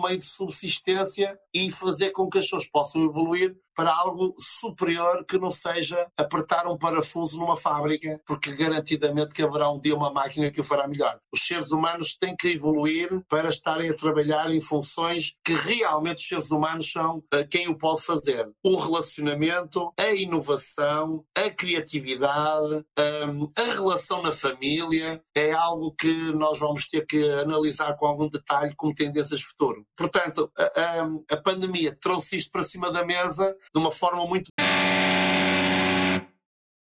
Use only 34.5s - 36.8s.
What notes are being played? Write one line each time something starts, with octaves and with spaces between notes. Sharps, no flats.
F#2 D4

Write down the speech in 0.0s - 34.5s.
meio de subsistência e fazer com que as pessoas possam evoluir para algo superior que não seja apertar um parafuso numa fábrica, porque garantidamente que haverá um dia uma máquina que o fará melhor. Os seres humanos têm que evoluir para estarem a trabalhar em funções que realmente os seres humanos são uh, quem o pode fazer. O relacionamento, a inovação, a criatividade, um, a relação na família é algo que nós vamos ter que analisar com algum detalhe como tendências de futuro. Portanto, a, a, a pandemia trouxe isto para cima da mesa de uma forma muito